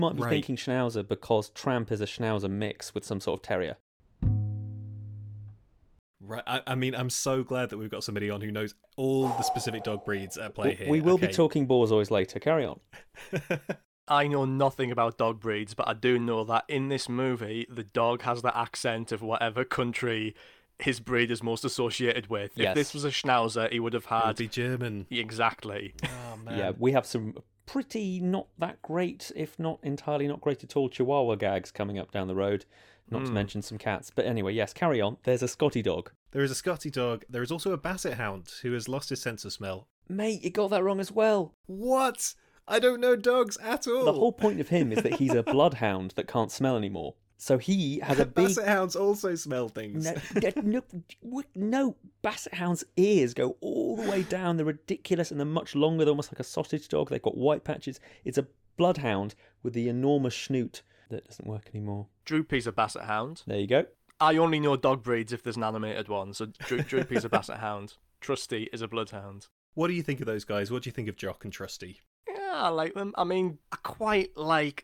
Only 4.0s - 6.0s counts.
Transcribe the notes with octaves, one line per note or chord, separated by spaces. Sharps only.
G#2 B3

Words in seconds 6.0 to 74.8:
Right. I, I, mean, I'm so glad that we've got somebody on who knows all the specific dog breeds at play here. We will okay. be talking Borzoi later. Carry on. I know nothing about dog breeds, but I do know that in this movie, the dog has the accent of whatever country his breed is most associated with. Yes. If this was a Schnauzer, he would have had. It'd had be German. exactly. Oh man. Yeah, we have some pretty not that great, if not entirely not great at all, Chihuahua gags coming up down the road. Not to hmm. mention some cats. But anyway, yes, carry on. There's a Scotty dog. There is a Scotty dog. There is also a Basset Hound who has lost his sense of smell. Mate, you got that wrong as well. What? I don't know dogs at all. The whole point of him is that he's a bloodhound that can't smell anymore. So he has a big. Basset Hounds also smell things. No, no, no, no, basset hounds' ears go all the way down. They're ridiculous and they're much longer. They're almost like a sausage dog. They've got white patches. It's a bloodhound with the enormous snoot that doesn't work anymore. Droopy's a basset hound. There you go. I only know dog breeds if there's an animated one. So Dro- Droopy's a basset hound. Trusty is a bloodhound. What do you think of those guys? What do you think of Jock and Trusty? Yeah, I like them. I mean, I quite like